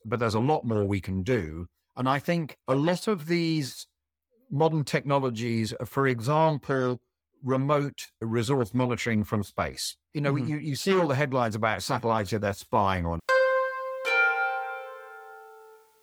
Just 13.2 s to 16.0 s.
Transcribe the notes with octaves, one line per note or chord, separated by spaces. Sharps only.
C5 G6
A4 A#4 G5